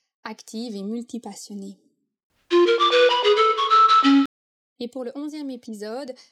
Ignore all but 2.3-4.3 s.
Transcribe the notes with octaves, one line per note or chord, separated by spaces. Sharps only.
F4
A#4
D6
B4
B5
G#4
A4
C#6
E6
E6
C#4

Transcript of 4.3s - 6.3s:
Et pour le onzième épisode,